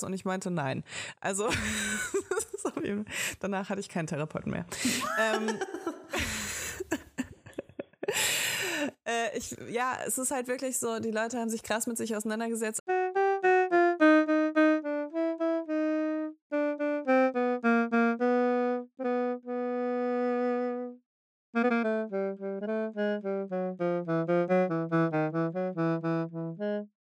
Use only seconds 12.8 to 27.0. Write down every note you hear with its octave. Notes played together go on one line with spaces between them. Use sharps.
F#4
G4
F#4
F4
D#4
D#4
D#4
D4
E4
E4
D#4
D4
D4
C4
B3
A#3
A#3
B3
C4
B3
B3
A#3
B3
A#3
A3
G3
G3
G#3
A3
G#3
G3
F#3
F3
E3
F3
F#3
E3
E3
D#3
E3
F#3
E3
E3
E3
G#3